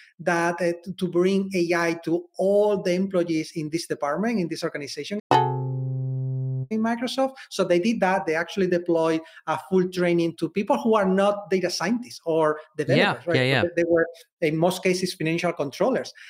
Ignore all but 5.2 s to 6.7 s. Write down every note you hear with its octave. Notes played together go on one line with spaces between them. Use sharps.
C3 F#4 G#4 A4